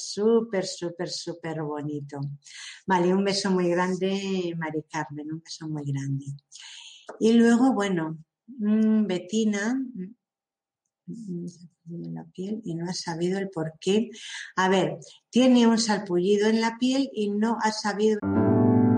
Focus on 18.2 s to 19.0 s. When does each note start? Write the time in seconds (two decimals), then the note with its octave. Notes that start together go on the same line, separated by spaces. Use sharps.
18.22 G2
18.35 A2
18.47 B2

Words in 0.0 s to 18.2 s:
súper, súper, súper bonito. Vale, un beso muy grande, Mari Carmen, un beso muy grande. Y luego, bueno, mm, Betina, en la piel y no ha sabido el por qué. A ver, tiene un salpullido en la piel y no ha sabido